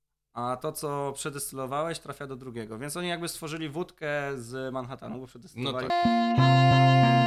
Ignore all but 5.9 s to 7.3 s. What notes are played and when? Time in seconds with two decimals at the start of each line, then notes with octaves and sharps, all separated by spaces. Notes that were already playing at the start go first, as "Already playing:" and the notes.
Already playing: F4
6.05 A#3
6.37 C3 F4
6.71 C3
7.03 A#3